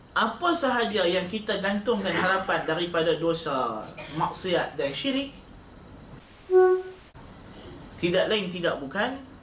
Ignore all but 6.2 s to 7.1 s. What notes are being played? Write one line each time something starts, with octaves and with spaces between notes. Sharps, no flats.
F#4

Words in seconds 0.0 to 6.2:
apa sahaja yang kita gantungkan harapan daripada dosa maksiat dan syirik